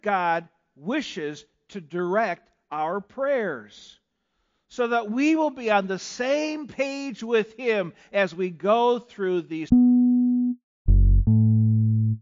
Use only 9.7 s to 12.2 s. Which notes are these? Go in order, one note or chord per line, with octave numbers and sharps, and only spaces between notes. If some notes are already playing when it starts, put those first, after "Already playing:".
B3
F#1
A2